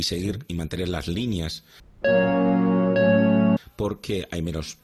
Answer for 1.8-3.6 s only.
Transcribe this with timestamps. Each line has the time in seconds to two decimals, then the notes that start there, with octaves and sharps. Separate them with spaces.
2.04 A#2 F#3 A#3 C#4 C#5
2.96 A2 F#3 A3 C#4 C#5